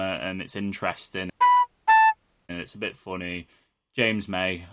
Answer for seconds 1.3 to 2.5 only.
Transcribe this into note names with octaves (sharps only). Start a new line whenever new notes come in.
B5
A5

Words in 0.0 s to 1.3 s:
and it's interesting